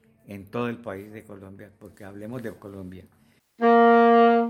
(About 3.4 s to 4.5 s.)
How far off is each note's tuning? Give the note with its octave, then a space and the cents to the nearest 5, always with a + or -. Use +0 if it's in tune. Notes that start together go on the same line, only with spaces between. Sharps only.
A#3 +0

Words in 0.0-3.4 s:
en todo el país de Colombia, porque hablemos de Colombia.